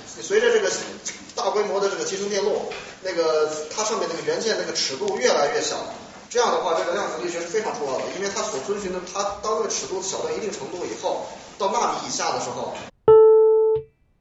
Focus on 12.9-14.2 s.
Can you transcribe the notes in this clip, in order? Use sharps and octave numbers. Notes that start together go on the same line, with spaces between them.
A4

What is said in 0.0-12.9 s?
随着这个大规模的这个集成电路，那个它上面那个元件那个尺度越来越小。这样的话，这个量子力学是非常重要的，因为它所遵循的，它当这个尺度小到一定程度以后，到纳米以下的时候，